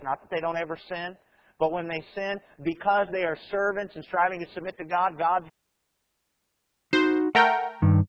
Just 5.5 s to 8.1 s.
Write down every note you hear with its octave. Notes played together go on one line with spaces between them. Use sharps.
D#4 F#4 C5
A3 A#4 F#5 G5
G2 D#3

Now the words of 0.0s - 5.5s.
Not that they don't ever sin, but when they sin, because they are servants and striving to submit to God, God's